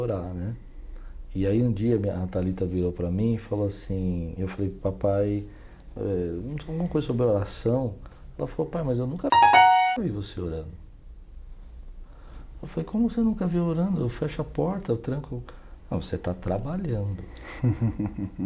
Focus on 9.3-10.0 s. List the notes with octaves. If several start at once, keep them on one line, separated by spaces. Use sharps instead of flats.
A#5
G#5
F#5 A#5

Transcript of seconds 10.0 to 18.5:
vi você orando. Eu falei, como você nunca viu orando? Eu fecho a porta, eu tranco. Não, você está trabalhando.